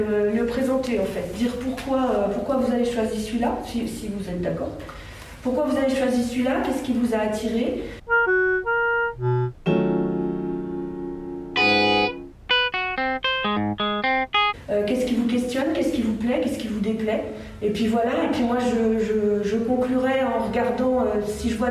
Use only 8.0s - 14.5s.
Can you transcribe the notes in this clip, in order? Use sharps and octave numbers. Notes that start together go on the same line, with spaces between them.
A#4
F#4
A#4
B2
D#3 F#3 A3 C#4 F4 G#5
G#2 G#4 B4 F#5
B4
F#4
C4
C5
G#3
G#2
G#3
C4
G#4